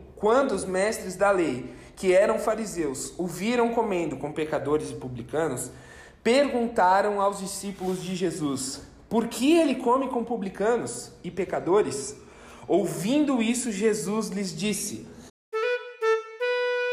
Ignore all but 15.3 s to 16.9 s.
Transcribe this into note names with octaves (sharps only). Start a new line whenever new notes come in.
A4
B4
A4
B4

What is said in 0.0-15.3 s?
Quando os mestres da lei, que eram fariseus, o viram comendo com pecadores e publicanos, perguntaram aos discípulos de Jesus: por que ele come com publicanos e pecadores? Ouvindo isso, Jesus lhes disse: